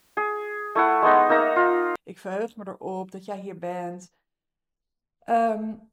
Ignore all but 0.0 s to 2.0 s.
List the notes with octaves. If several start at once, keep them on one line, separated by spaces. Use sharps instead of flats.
G#4
A3 E4 F#5
G#3 B3 D#4
A#3 D#4 E5 A#5
F4